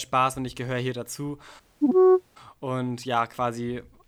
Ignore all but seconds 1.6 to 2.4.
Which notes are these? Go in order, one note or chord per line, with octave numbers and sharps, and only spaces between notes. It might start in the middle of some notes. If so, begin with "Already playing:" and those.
D4
B3
F#4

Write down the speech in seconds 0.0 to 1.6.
Spaß und ich gehöre hier dazu.